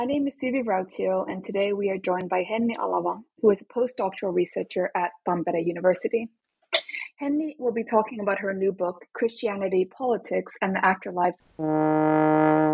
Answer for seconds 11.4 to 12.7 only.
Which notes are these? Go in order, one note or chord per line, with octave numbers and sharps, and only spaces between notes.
D#3